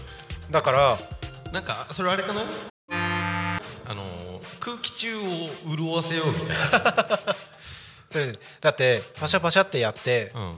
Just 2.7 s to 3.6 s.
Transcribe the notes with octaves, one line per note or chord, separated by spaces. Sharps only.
G2 F3 F4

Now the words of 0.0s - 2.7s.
だからなんかそれあれかな？